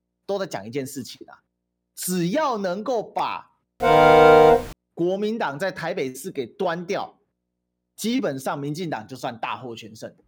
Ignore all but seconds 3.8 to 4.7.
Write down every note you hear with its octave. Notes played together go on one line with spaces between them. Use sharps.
D#3 B3 A#4 C5 F5 F#5